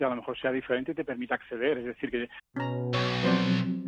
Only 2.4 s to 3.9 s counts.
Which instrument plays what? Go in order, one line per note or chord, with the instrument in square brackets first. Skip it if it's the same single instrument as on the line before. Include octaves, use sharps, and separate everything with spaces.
[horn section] B2 [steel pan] C#4 A#5
[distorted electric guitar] B1 [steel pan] C#5
[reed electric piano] F3 F#3 C4 [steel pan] B3 C5 D5